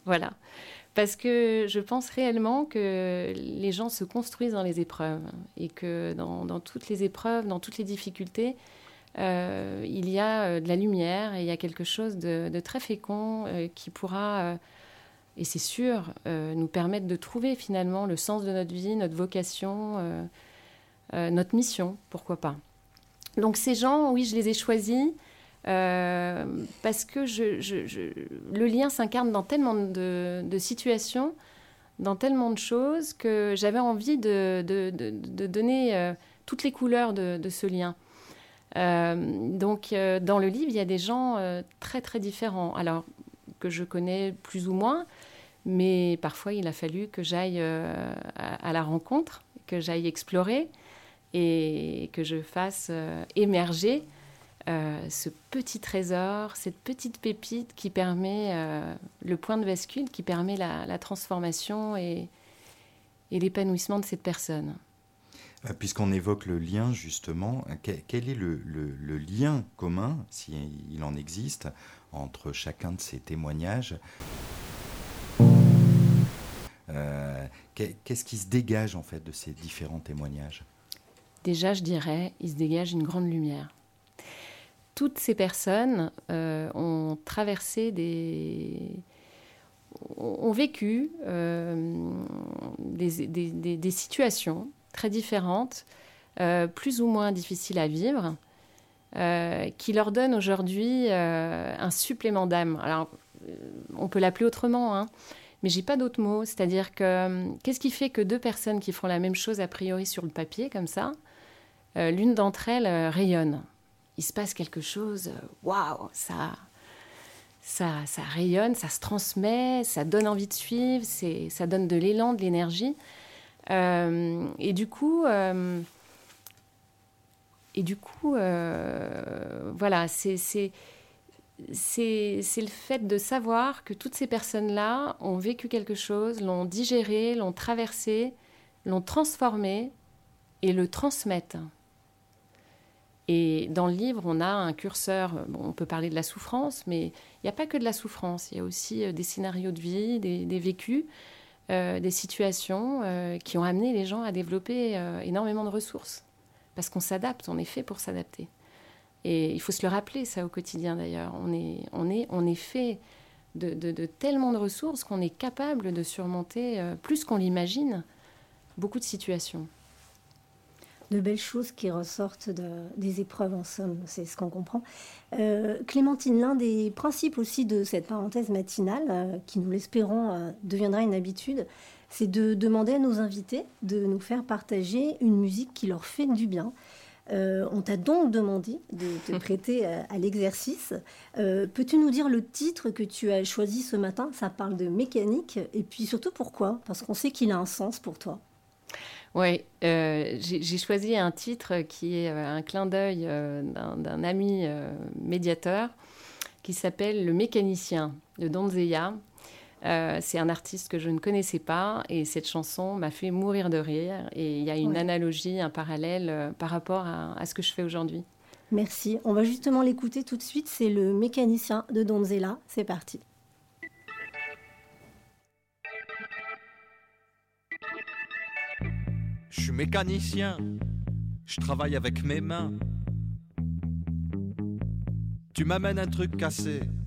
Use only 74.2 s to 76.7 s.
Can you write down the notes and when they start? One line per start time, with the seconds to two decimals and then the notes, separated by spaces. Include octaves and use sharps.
75.40 A#2 C#3 F3